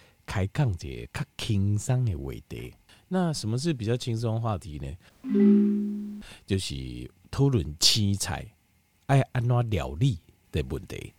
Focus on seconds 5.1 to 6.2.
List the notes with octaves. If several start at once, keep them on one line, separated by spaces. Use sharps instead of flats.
C4
G#3
G4
G#3
E4